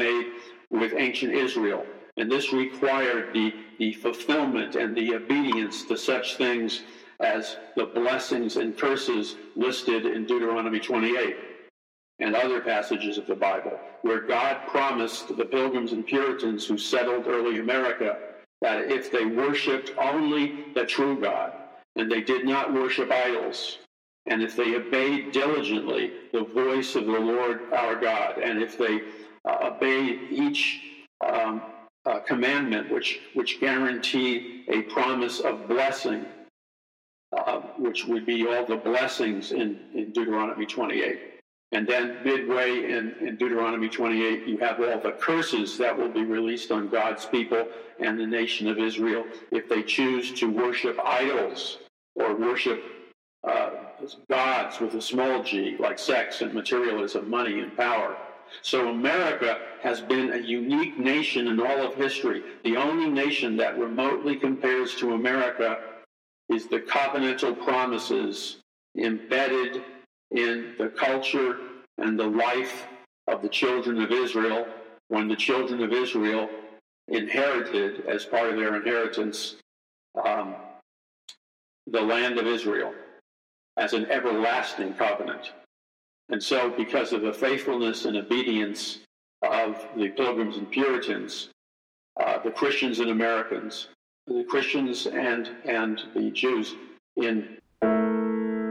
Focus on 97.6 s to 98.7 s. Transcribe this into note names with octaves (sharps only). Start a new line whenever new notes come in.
A3 E4 A#4